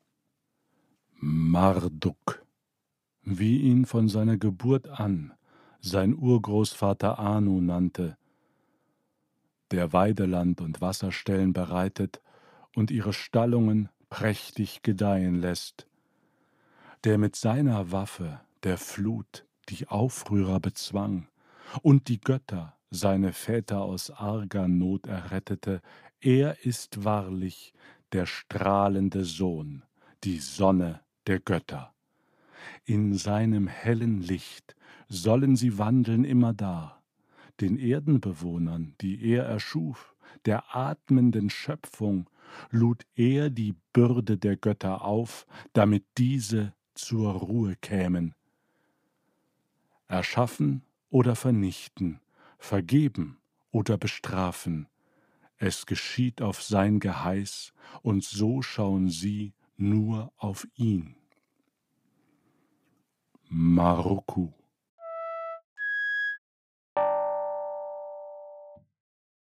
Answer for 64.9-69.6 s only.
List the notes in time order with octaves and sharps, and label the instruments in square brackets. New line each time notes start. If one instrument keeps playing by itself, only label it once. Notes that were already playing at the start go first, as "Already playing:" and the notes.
[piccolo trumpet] E5
G#6
[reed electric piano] D5 G5 A5 A#5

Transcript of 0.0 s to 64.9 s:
Marduk, wie ihn von seiner Geburt an sein Urgroßvater Anu nannte, der Weideland und Wasserstellen bereitet und ihre Stallungen prächtig gedeihen lässt, der mit seiner Waffe der Flut die Aufrührer bezwang und die Götter, seine Väter aus arger Not errettete, er ist wahrlich der strahlende Sohn, die Sonne der Götter. In seinem hellen Licht sollen sie wandeln immerdar, den Erdenbewohnern, die er erschuf, der atmenden Schöpfung, lud er die Bürde der Götter auf, damit diese zur Ruhe kämen, erschaffen oder vernichten, vergeben oder bestrafen. Es geschieht auf sein Geheiß, und so schauen sie nur auf ihn. Maruku,